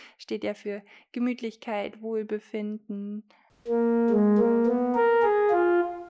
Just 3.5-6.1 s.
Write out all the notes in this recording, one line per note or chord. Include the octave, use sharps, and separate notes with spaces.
A#3
G#3
A#3
B3
A#4
G#4
F4